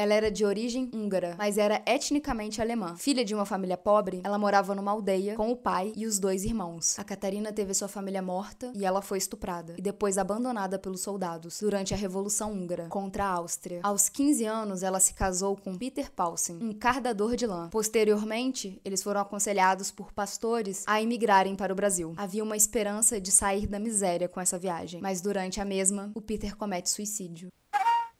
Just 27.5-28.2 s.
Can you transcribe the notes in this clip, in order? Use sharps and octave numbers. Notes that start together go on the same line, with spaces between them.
G#5
G5
A#5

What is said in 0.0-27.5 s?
Ela era de origem húngara, mas era etnicamente alemã. Filha de uma família pobre, ela morava numa aldeia com o pai e os dois irmãos. A Catarina teve sua família morta e ela foi estuprada e depois abandonada pelos soldados durante a Revolução Húngara contra a Áustria. Aos 15 anos, ela se casou com Peter Paulsen, um cardador de lã. Posteriormente, eles foram aconselhados por pastores a imigrarem para o Brasil. Havia uma esperança de sair da miséria com essa viagem, mas durante a mesma, o Peter comete suicídio.